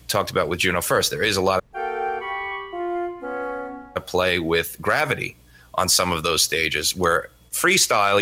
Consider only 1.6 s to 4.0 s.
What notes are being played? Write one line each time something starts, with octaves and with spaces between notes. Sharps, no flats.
A#3 F#4 A4 F5 G5
G4 B5 C#6
F4
B3 C#4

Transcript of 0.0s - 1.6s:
talked about with Juno first. There is a lot